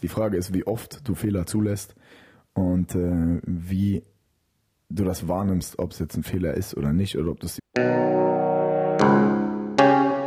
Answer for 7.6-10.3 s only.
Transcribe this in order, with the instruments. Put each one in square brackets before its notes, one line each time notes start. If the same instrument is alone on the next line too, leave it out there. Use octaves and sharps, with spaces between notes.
[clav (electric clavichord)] B2 [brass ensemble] D#3 F#3
[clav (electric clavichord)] C#2 G#2
C#3 C#4 G4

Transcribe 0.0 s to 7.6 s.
Die Frage ist, wie oft du Fehler zulässt und äh, wie du das wahrnimmst, ob es jetzt ein Fehler ist oder nicht, oder ob du es